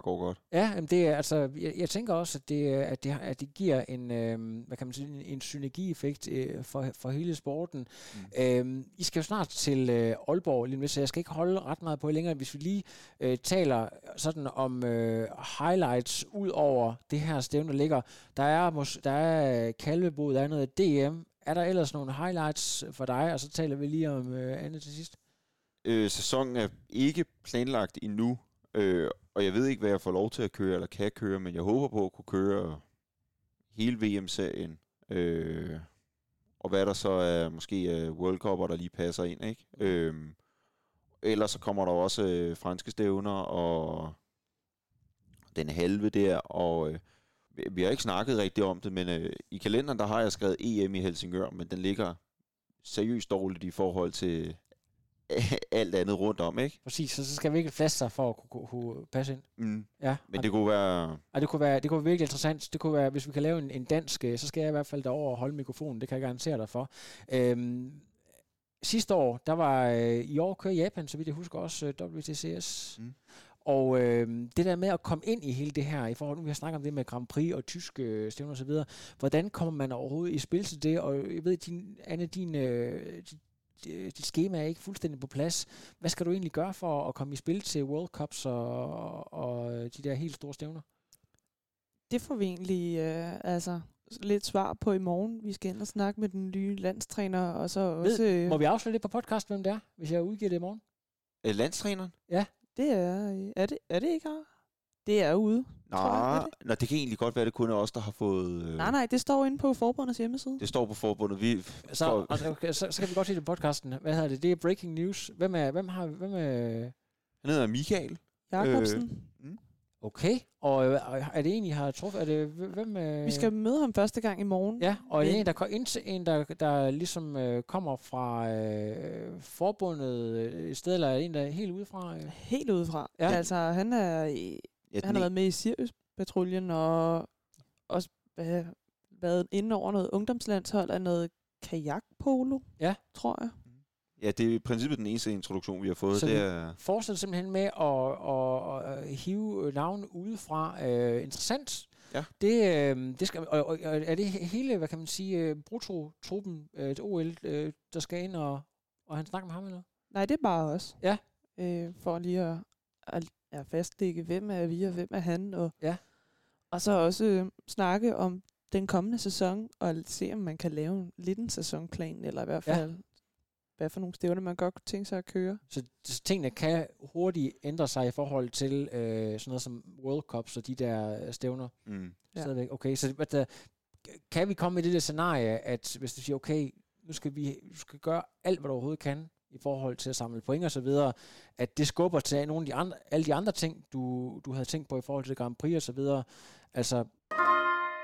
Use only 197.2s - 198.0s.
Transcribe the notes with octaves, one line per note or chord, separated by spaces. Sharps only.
D#5
F4
D#5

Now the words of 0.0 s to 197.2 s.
går godt. Ja, men det er, altså, jeg, jeg tænker også, at det, at det, at det giver en, øh, hvad kan man sige, en, en synergieffekt øh, for, for hele sporten. Mm. Øh, I skal jo snart til øh, Aalborg lige så jeg skal ikke holde ret meget på længere, hvis vi lige øh, taler sådan om øh, highlights ud over det her stævne, der ligger. Der er, der er Kalvebod, der er noget DM, er der ellers nogle highlights for dig, og så taler vi lige om øh, andet til sidst? Øh, sæsonen er ikke planlagt endnu, øh, og jeg ved ikke, hvad jeg får lov til at køre, eller kan køre, men jeg håber på at kunne køre hele VM-serien. Øh, og hvad der så er måske uh, World Cup, der lige passer ind. Ikke? Øh, ellers så kommer der også øh, franske stævner, og den halve der, og øh, vi har ikke snakket rigtig om det, men øh, i kalenderen, der har jeg skrevet EM i Helsingør, men den ligger seriøst dårligt i forhold til alt andet rundt om, ikke? Præcis, så skal vi ikke flaske sig for at kunne, kunne, passe ind. Mm. Ja. Men det kunne være... Ja, det kunne være... Det kunne være virkelig interessant. Det kunne være, hvis vi kan lave en, en dansk, øh, så skal jeg i hvert fald derover og holde mikrofonen. Det kan jeg garantere dig for. Øhm, sidste år, der var... Øh, I år kører Japan, så vidt jeg husker også øh, WTCS. Mm. Og øh, det der med at komme ind i hele det her, i forhold til, vi har snakket om det med Grand Prix og tyske øh, stævner osv., hvordan kommer man overhovedet i spil til det? Og jeg ved, din, Anne, din, øh, dit schema er ikke fuldstændig på plads. Hvad skal du egentlig gøre for at komme i spil til World Cups og, og de der helt store stævner? Det får vi egentlig øh, altså lidt svar på i morgen. Vi skal ind og snakke med den nye landstræner, og så Ved, også... Øh, må vi afsløre lidt på podcast, hvem det er, hvis jeg udgiver det i morgen? Øh, landstræneren? Ja. Det er... Er det, er det ikke her? Det er ude. Nå, jeg, det? Nå, det kan egentlig godt være, det kun er os, der har fået... Øh... Nej, nej, det står inde på forbundets hjemmeside. Det står på forbundet. Vi så, for... altså, okay, så, så kan vi godt se det i podcasten. Hvad hedder det? Det er breaking news. Hvem er... Hvem har... Hvem er... Han hedder Michael. Jakobsen. Øh. Okay, og øh, er det en, I har truffet? Er det, hvem, øh... Vi skal møde ham første gang i morgen. Ja, og er det en, der, en, der, der ligesom øh, kommer fra øh, forbundet et sted, eller er det en, der er helt udefra? Øh? Helt udefra. Ja. Altså, han er Ja, han har været med i Sirius-patruljen og også øh, været inde over noget ungdomslandshold af noget kajakpolo, ja. tror jeg. Ja, det er i princippet den eneste introduktion, vi har fået. Så det er... fortsætter simpelthen med at, at, at hive navn udefra. Uh, interessant. Ja. Det, uh, det skal, og, og, er det hele, hvad kan man sige, uh, brutto-truppen uh, til OL, uh, der skal ind og, og han snakker med ham, eller? Nej, det er bare os. Ja. Uh, for lige at, at er fastlægge, hvem er vi og hvem er han, og, ja. og så også øh, snakke om den kommende sæson, og se om man kan lave en, lidt en sæsonplan, eller i hvert fald, ja. Hvad for nogle stævner man godt kunne tænke sig at køre. Så, så tingene kan hurtigt ændre sig i forhold til øh, sådan noget som World Cups og de der stævner. Mm. Ja. Okay, så uh, kan vi komme i det der scenarie, at hvis du siger, okay, nu skal vi du skal gøre alt, hvad du overhovedet kan, i forhold til at samle point og så videre, at det skubber til nogle af de andre, alle de andre ting, du, du havde tænkt på i forhold til Grand Prix og så videre. Altså,